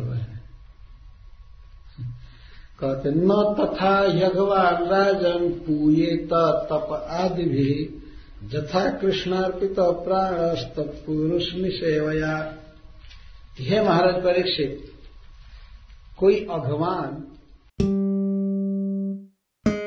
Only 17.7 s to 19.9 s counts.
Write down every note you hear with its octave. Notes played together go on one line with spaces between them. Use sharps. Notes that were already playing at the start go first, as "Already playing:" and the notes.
G3
G#3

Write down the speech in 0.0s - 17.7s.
रहे हैं। कहते, न तथा यज्ञवान राजन पूये तप आदि भी जथा कृष्णार्पित प्राणस्त पुरुष निसेवया हे महाराज परीक्षित, कोई अघवान,